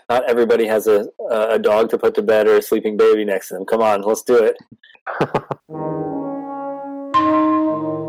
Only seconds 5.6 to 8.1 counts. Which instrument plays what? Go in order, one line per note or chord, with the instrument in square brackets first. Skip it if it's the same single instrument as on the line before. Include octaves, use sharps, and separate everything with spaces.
[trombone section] E2 G2 D#3
C#4
[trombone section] D#4 [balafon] C6
[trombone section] A2 D#3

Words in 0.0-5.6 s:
Not everybody has a a dog to put to bed or a sleeping baby next to them. Come on, let's do it.